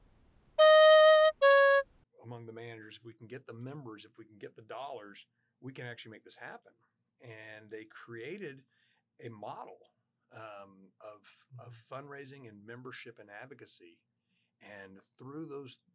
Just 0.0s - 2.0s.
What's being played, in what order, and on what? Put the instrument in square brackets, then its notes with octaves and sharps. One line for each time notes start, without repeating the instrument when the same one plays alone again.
[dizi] D#5
C#5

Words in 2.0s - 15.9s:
among the managers if we can get the members if we can get the dollars we can actually make this happen. And they created a model um, of, of fundraising and membership and advocacy. And through those